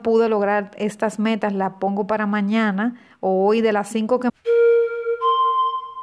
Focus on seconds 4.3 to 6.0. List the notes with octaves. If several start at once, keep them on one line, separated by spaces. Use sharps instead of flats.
A#4
C6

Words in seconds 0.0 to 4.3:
pude lograr estas metas, las pongo para mañana, o hoy de las cinco que